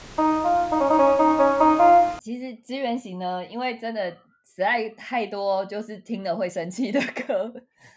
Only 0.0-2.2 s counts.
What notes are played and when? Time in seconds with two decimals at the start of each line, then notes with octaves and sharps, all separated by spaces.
0.18 D#4
0.44 F4
0.72 D#4
0.80 C#4
0.90 D#4
0.99 C#4
1.19 D#4
1.39 C#4
1.60 D#4
1.79 F4